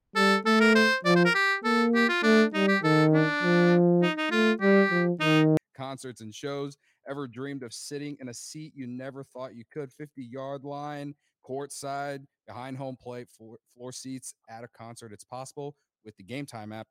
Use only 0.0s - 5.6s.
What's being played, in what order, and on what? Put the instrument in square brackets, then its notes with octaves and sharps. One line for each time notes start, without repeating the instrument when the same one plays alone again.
[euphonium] G3 [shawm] A4
[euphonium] A3 [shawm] A4
[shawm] A#4
C5
[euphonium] F3 [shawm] D5
[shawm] C5
A#4
G4
[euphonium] A#3 [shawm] A4
[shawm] G4
F4
[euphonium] A3 [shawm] D4
[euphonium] G3 [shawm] D#4
[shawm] G4
[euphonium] D#3 [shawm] A4
[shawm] D4
[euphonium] F3
[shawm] D#4
D#4
[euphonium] A3 [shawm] F4
[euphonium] G3 [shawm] G4
[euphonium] F3
[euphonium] D#3 [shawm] D#4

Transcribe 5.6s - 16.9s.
concerts, and shows. Ever dreamed of sitting in a seat you never thought you could? 50 yard line, courtside, behind home plate, floor, floor seats at a concert. It's possible with the Game Time app.